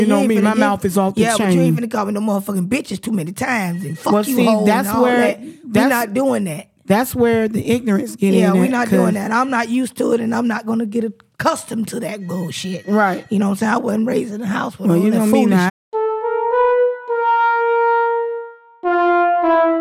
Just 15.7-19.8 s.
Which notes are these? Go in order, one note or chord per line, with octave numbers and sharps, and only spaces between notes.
A4
A#4
B4
A#4
F4
E4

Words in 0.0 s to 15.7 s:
you know me, my mouth is off the yeah, chain. but you ain't finna call me no motherfucking bitches too many times and fuck Well, you see, that's where- that. We're not doing that. That's where the ignorance get in. Yeah, we're not doing that. I'm not used to it, and I'm not gonna get accustomed to that bullshit. Right. You know what I'm saying? I wasn't raised in a house with Well, all you that know me now.